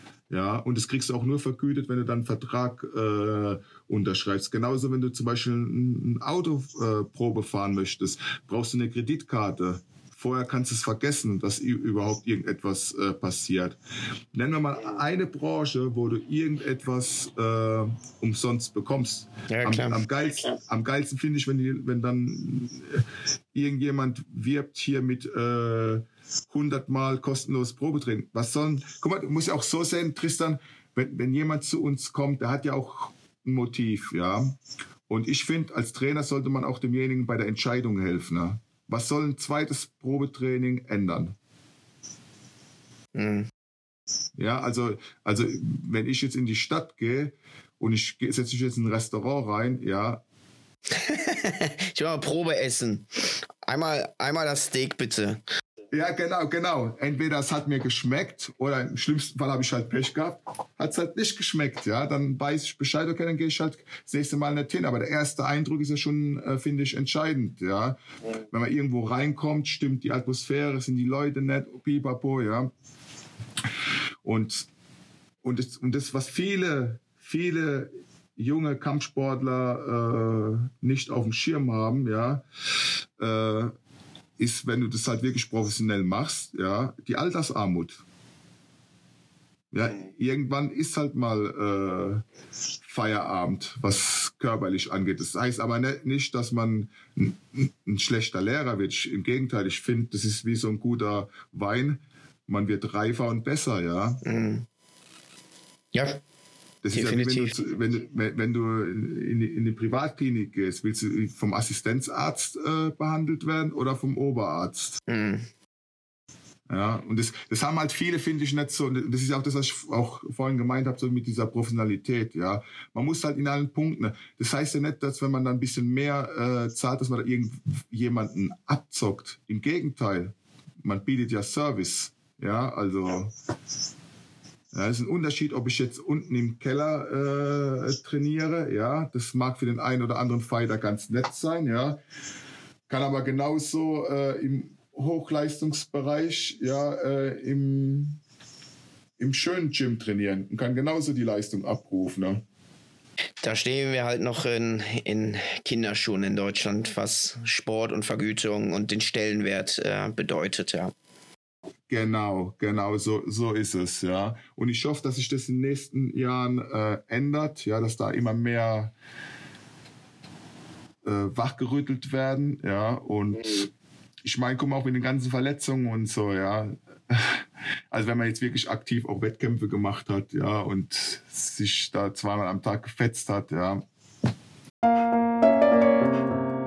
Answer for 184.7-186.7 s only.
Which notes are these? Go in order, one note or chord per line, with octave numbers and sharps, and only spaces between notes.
A#3 F5
A#3
C#4 E5
D5
A#3
C#5
C3
C3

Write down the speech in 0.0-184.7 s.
Ja, und das kriegst du auch nur vergütet, wenn du dann einen Vertrag äh, unterschreibst. Genauso, wenn du zum Beispiel ein, ein Auto äh, Probe fahren möchtest, brauchst du eine Kreditkarte. Vorher kannst du es vergessen, dass überhaupt irgendetwas äh, passiert. Nennen wir mal eine Branche, wo du irgendetwas äh, umsonst bekommst. Ja, am, klar. am geilsten, am geilsten finde ich, wenn, die, wenn dann äh, irgendjemand wirbt hier mit äh, 100 Mal kostenlos Probetraining. Was sollen, guck mal, du musst ja auch so sehen, Tristan, wenn, wenn jemand zu uns kommt, der hat ja auch ein Motiv, ja. Und ich finde, als Trainer sollte man auch demjenigen bei der Entscheidung helfen. Ne? Was soll ein zweites Probetraining ändern? Mhm. Ja, also, also wenn ich jetzt in die Stadt gehe und ich setze mich jetzt in ein Restaurant rein, ja, Ich will mal Probe essen. Einmal, einmal das Steak bitte. Ja, genau, genau. Entweder es hat mir geschmeckt oder im schlimmsten Fall habe ich halt Pech gehabt. Hat es halt nicht geschmeckt, ja. Dann weiß ich Bescheid, okay, dann gehe ich halt das nächste Mal nicht hin. Aber der erste Eindruck ist ja schon, äh, finde ich, entscheidend, ja. Wenn man irgendwo reinkommt, stimmt die Atmosphäre, sind die Leute nett, pipapo, ja. Und, und, das, und das, was viele, viele junge Kampfsportler äh, nicht auf dem Schirm haben, ja, äh, ist, wenn du das halt wirklich professionell machst, ja, die Altersarmut. Ja, irgendwann ist halt mal äh, Feierabend, was körperlich angeht. Das heißt aber ne, nicht, dass man ein, ein schlechter Lehrer wird. Im Gegenteil, ich finde, das ist wie so ein guter Wein. Man wird reifer und besser, ja. Mhm. Ja, Das Definitiv. ist ja wenn du, wenn, wenn du in die, in die Privatklinik gehst, willst du vom Assistenzarzt äh, behandelt werden oder vom Oberarzt? mhm. Ja, und das, das haben halt viele, finde ich, nicht so. Und das ist auch das, was ich auch vorhin gemeint habe, so mit dieser Professionalität. Ja, man muss halt in allen Punkten. Das heißt ja nicht, dass wenn man dann ein bisschen mehr äh, zahlt, dass man da irgendjemanden abzockt. Im Gegenteil, man bietet ja Service. Ja, also es ist ein Unterschied, ob ich jetzt unten im Keller äh, trainiere. Ja, das mag für den einen oder anderen Fighter ganz nett sein. Ja, kann aber genauso äh, im Hochleistungsbereich ja äh, im im schönen Gym trainieren und kann genauso die Leistung abrufen. Ne? Da stehen wir halt noch in, in Kinderschuhen in Deutschland, was Sport und Vergütung und den Stellenwert äh, bedeutet, ja. Genau, genau, so, so ist es, ja. Und ich hoffe, dass sich das in den nächsten Jahren äh, ändert, ja, dass da immer mehr äh, wachgerüttelt werden, ja. Und ich meine, guck mal, auch mit den ganzen Verletzungen und so, ja. Also wenn man jetzt wirklich aktiv auch Wettkämpfe gemacht hat, ja, und sich da zweimal am Tag gefetzt hat, ja,